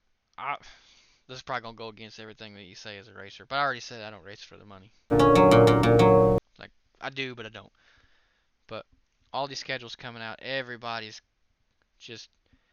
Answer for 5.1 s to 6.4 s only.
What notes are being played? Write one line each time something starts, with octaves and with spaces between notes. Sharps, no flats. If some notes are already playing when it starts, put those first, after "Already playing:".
Already playing: F#2 A#2 D3
C#4
F#3
A#2
A#2
A#2
F#3